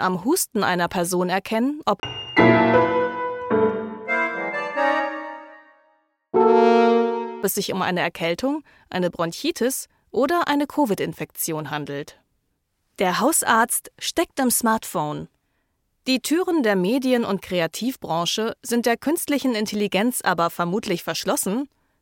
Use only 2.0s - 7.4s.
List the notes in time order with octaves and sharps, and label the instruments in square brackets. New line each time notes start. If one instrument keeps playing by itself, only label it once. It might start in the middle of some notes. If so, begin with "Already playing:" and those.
[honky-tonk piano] F7
A#2 F#3 E4 A5 B6 C7
B4
G2 A3
[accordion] A#3 E4 C5 F5
E3 F#3 G#3
D5 A5
C#4 D#4 C#5 D5 A#5
[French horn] A#3 [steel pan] F#4 A4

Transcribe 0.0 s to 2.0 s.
am Husten einer Person erkennen, ob